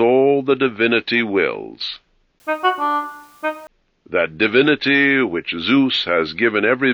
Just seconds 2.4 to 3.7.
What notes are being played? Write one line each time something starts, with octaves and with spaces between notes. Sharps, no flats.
D#4
F#4
D4
D#4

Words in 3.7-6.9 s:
That divinity which Zeus has given every